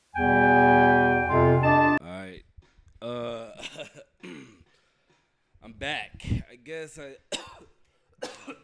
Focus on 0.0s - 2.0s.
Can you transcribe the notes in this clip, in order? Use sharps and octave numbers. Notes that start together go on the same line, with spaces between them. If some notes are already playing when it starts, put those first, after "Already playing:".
E2 B2 G3 G5 G#5
F2 C3 F4
D4 D#5 A5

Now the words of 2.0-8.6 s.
All right. Uh, I'm back. I guess I.